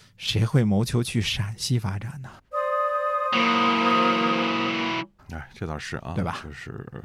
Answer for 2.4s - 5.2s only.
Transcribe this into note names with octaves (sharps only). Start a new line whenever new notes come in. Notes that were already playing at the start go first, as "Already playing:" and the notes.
C5 D5 D#6
E3 F#3 A#3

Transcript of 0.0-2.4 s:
谁会谋求去陕西发展呢？